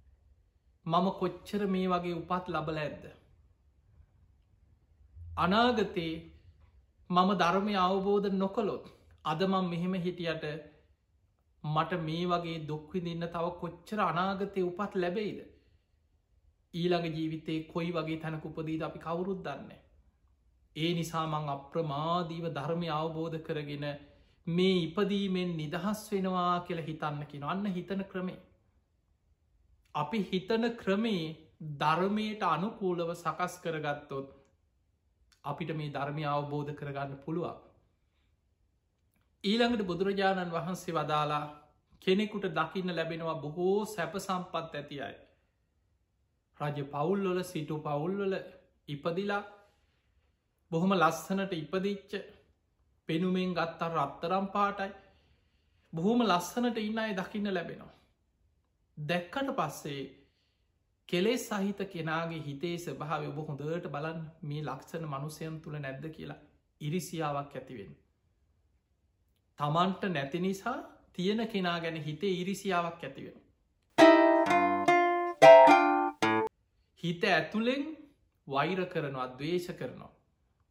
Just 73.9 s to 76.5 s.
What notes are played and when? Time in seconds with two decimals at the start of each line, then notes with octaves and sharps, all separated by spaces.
73.98 D#4 E4 G4 D#5 E5
74.46 G2 F4
74.88 F4
75.42 C5 E5 G5 G#5 A#5
75.67 D4 F4 G5
76.22 A2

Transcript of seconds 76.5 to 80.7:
හිත ඇතුළෙන් වෛර කරනවා අදවේශ කරනවා.